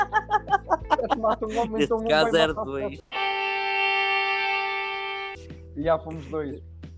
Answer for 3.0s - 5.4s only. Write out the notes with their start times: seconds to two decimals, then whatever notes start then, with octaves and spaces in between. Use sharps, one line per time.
3.12 G4 A4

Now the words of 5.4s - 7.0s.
sete. E já fomos dois.